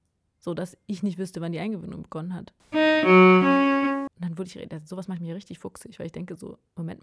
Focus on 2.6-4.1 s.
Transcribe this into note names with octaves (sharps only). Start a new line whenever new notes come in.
D#4
F#3
C#4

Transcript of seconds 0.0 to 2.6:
So, dass ich nicht wüsste, wann die Eingewöhnung begonnen hat.